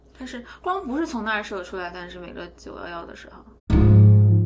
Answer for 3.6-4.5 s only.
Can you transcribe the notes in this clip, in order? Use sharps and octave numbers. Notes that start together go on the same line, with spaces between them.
G#2 F3